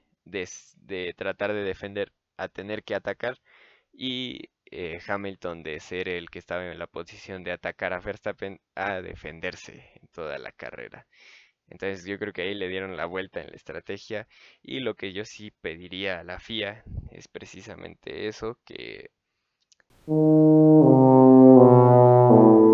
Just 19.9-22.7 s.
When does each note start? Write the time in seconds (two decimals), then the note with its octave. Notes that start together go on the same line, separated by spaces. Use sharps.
20.09 D#3
20.83 C3
21.57 B2
22.30 A2